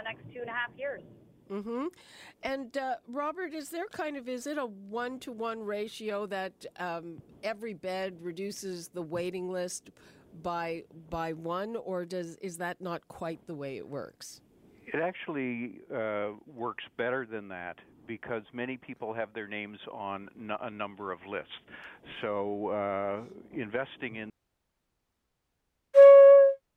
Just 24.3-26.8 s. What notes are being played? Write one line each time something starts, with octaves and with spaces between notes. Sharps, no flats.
C#5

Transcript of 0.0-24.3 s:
next two and a half years. Mm-hmm. And uh, Robert, is there kind of is it a one to one ratio that um, every bed reduces the waiting list by by one, or does is that not quite the way it works? It actually uh, works better than that because many people have their names on n- a number of lists. So uh, investing in